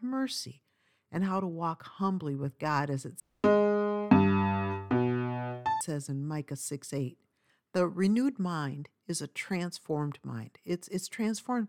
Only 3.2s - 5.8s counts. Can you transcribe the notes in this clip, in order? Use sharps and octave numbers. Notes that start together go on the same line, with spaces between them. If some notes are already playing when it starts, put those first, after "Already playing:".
G#3
G2
B2
A5